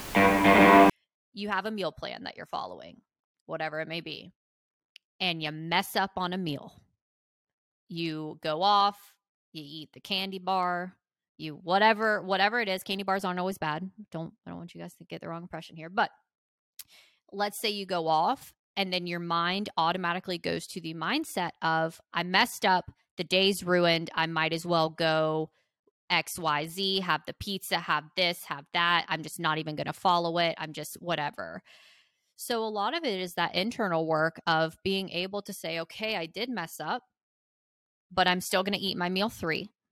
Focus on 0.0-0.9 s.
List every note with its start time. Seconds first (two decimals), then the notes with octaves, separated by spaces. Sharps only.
0.16 G2
0.45 G2
0.55 G#2
0.60 G2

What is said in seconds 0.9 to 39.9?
You have a meal plan that you're following, whatever it may be, and you mess up on a meal. You go off, you eat the candy bar, you whatever whatever it is candy bars aren't always bad. Don't i don't want you guys to get the wrong impression here but let's say you go off and then your mind automatically goes to the mindset of i messed up the day's ruined i might as well go xyz have the pizza have this have that i'm just not even going to follow it i'm just whatever. So a lot of it is that internal work of being able to say okay i did mess up but i'm still going to eat my meal 3